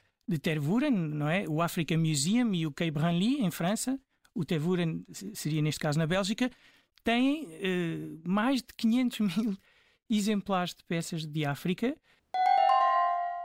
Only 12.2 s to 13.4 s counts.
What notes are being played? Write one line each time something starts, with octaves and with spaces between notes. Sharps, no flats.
F#5
G5
E5
C6
F5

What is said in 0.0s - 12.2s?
de Tervuren, não é? o Africa Museum e o Quai Branly, em França, o Tervuren seria neste caso na Bélgica, têm eh, mais de 500 mil exemplares de peças de África,